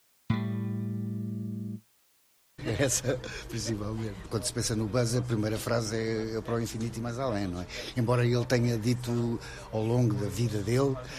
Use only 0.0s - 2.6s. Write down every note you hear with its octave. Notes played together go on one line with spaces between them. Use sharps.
A2 G3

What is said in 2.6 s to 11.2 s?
Essa, principalmente. Quando se pensa no Buzz, a primeira frase é, é para o infinito e mais além, não é? Embora ele tenha dito ao longo da vida dele,